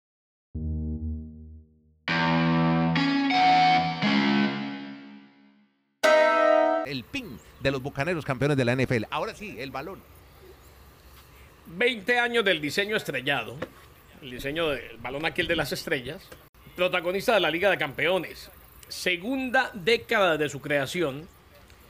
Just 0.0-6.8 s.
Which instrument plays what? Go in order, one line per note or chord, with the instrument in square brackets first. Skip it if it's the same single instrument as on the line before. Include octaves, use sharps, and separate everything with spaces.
[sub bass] D#2
[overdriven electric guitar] E2
C#4
E2 F#5
G#3 C#4
[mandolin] B3 D#4 E5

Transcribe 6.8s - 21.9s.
El pin de los bucaneros campeones de la NFL. Ahora sí, el balón. 20 años del diseño estrellado, el diseño del balón aquel de las estrellas, protagonista de la Liga de Campeones, segunda década de su creación,